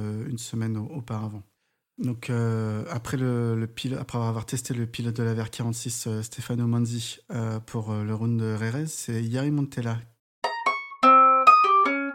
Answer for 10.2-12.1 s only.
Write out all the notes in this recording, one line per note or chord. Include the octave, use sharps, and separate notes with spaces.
A#5
C#6
C4
D#6
G4
C#4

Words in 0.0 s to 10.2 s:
une semaine au- auparavant. Donc après le, pil- après avoir testé le pilote de la VR46 euh, Stefano Manzi pour le round de Jerez, c'est Yari Montella